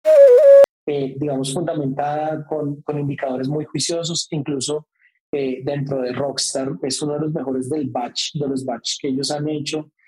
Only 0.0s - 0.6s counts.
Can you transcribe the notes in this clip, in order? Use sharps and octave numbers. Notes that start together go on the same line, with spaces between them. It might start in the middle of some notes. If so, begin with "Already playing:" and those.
D#5
C#5
B4
D#5
C#5